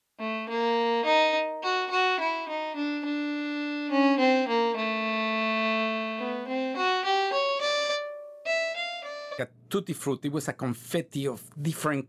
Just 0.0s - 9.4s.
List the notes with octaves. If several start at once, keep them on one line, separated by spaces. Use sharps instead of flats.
A3
A#3
D#4
F#4
F#4
E4
D#4
D4
D4
C#4
C4
A#3
A3
B3
C4
F#4
G4
C#5
D5
E5
F5
D5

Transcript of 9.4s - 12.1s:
a tutti frutti. It was a confetti of different